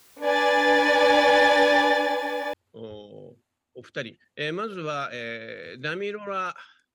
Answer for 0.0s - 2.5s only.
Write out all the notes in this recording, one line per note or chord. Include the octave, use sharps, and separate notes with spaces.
D4 B4 D5 G#5 A6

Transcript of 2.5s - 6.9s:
おお二人、えー、まずは、えー、ダミロラ・